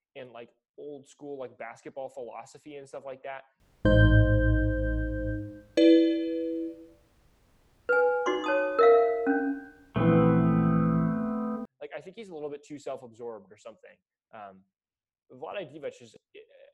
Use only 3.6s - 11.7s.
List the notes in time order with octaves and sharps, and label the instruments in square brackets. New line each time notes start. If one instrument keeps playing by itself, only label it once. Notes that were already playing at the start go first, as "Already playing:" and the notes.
[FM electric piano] A1 G#2 D#4 C5 G6
[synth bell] E4 B4 D5
[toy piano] B4 G#5
D#4 F#4 D5 C6 D6
C#5 A5 D#6
A5
A#4 E5 F5
C#4 D4
[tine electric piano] A#1 E3 [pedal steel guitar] A3 B3 C4